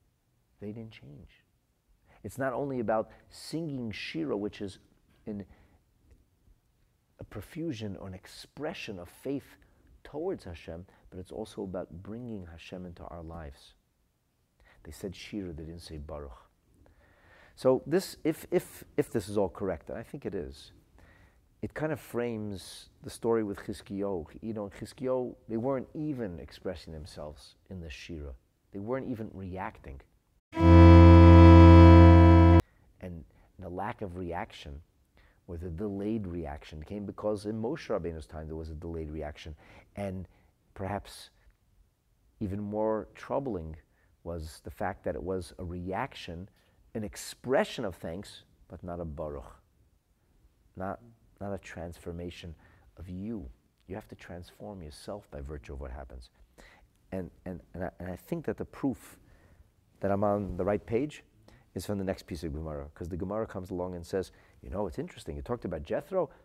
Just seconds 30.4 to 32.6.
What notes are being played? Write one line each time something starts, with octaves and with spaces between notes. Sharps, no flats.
F2 E4